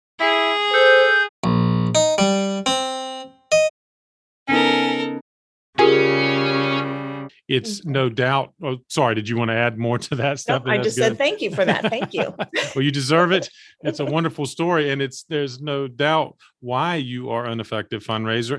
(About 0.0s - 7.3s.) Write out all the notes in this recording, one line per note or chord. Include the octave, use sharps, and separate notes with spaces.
E4 G#4
A4 C5 G6
A#1
D#4
G3
C4
D#5
C#3 B3 C#4 D#4 A4 A#4
C#3 G3 C#4 F4 G4 G#4 A#4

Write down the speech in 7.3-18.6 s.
it's Mhm. no doubt. Oh, sorry. Did you want to add more to that stuff? i just said thank you for that thank you well, you deserve it. It's a wonderful story, and it's there's no doubt why you are an effective fundraiser